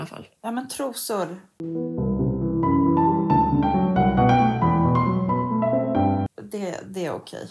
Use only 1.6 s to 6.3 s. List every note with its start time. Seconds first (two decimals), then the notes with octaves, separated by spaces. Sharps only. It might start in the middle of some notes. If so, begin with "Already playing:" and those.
Already playing: E3
1.75 B3
1.98 C2
2.19 C3
2.41 E3
2.63 F#2 B5
2.86 E3
2.97 A5
3.07 G3
3.30 D2 A5
3.52 D3
3.63 G5
3.74 F#3
3.96 C2 F#5
4.17 B2 F#5
4.29 G5
4.40 A3
4.62 E2 B5
4.84 B2
4.95 C6
5.06 F#3
5.29 B2 B5
5.51 A3
5.62 E5
5.73 C4
5.95 G2 G5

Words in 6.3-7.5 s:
det, det är okej.